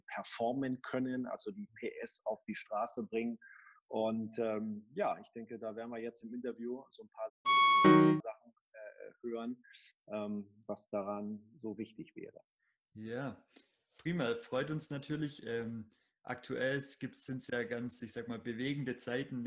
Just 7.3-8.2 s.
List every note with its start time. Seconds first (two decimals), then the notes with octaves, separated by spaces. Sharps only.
7.46 C#6
7.84 D#3 F#3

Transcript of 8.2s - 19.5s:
Sachen äh, hören, ähm, was daran so wichtig wäre. Ja, prima. Freut uns natürlich. Aktuell sind es ja ganz, ich sag mal, bewegende Zeiten